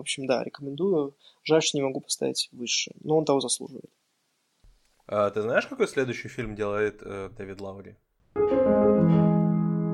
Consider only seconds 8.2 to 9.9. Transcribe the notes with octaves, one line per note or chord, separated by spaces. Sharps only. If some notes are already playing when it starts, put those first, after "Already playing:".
G#4
C4
G#3
G#4
E3
G#3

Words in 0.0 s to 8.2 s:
в общем, да, рекомендую. Жаль, что не могу поставить выше, но он того заслуживает. А, ты знаешь, какой следующий фильм делает э, Дэвид Лаури?